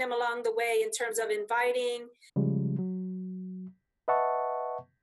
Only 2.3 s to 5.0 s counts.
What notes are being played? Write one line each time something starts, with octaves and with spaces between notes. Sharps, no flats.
C#3 F3 G3 G#3
F#3
B4 D#5 E5 F#5 A5 C#6